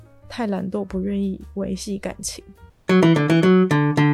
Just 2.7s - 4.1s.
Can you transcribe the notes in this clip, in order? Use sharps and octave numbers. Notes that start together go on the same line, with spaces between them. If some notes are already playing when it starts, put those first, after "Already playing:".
F#3
E3
D3
E3
F#3
D3
D3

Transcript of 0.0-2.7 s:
太懒惰，不愿意维系感情，